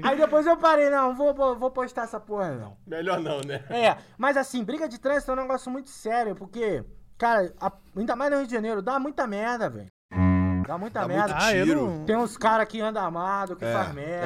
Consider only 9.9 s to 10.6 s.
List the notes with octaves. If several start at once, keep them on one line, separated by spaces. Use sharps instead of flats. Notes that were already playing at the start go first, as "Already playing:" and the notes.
F#2